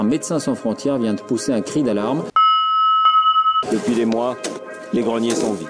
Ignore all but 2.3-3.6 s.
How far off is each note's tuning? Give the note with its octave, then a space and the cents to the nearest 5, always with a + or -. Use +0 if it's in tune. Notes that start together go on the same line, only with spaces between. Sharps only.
E6 -30
E6 -45